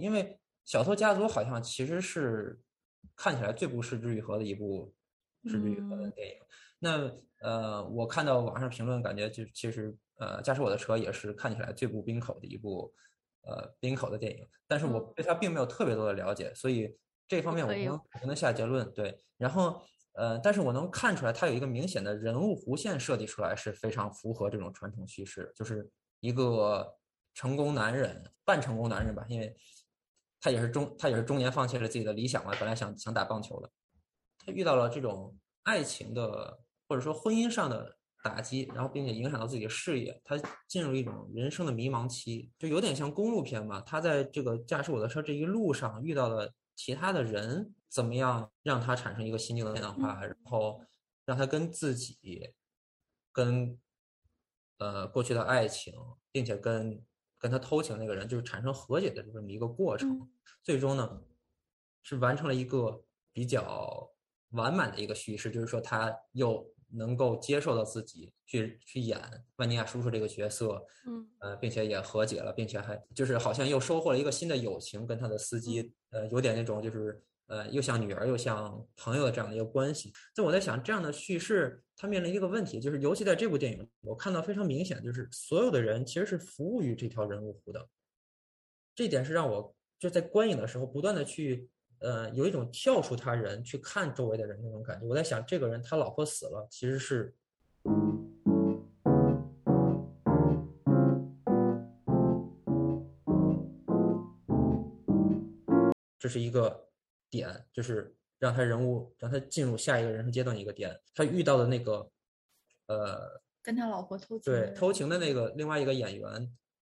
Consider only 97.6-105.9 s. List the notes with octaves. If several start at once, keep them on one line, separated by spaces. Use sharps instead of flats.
A1 G#2 D#3
G2 E3 A3 C#4
D#2 C#3 E3 G#3 B3
E2 C#3 F#3 B3
D#2 C#3 F3 A#3 D4
C#3 E3 G3 C4 F4
A#2 G3 B3
D2 C3 F3 G#3 C4
E2 C#3 E3
G#1 F#2 D#3
A2 F3 G#3 B3
E1 D2 C3 D#3
A1 G2 D#3 G3
A2 F3 A#3 C#4 F4